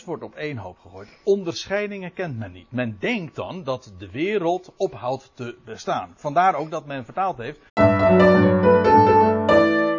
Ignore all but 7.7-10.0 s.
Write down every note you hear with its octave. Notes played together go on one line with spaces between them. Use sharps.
G2 E5
E5
F#3
D5
G2
C#5
A3 B4
A4
G2
A4
A3
E3 D5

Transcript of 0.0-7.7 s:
wordt op één hoop gegooid. Onderscheidingen kent men niet. Men denkt dan dat de wereld ophoudt te bestaan. Vandaar ook dat men vertaald heeft